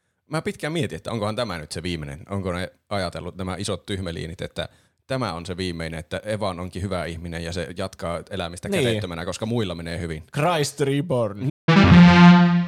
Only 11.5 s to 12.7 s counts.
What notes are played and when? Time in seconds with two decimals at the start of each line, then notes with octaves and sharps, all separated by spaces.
11.68 E3
11.76 G3
11.84 F2
11.91 F3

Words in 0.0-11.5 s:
mä pitkään mietin, että onkohan tämä nyt se viimeinen. Onko ne ajatellut nämä isot tyhmeliinit, että tämä on se viimeinen, että Evan onkin hyvä ihminen ja se jatkaa elämistä Niin. kädettömänä, koska muilla menee hyvin. Christ Reborn.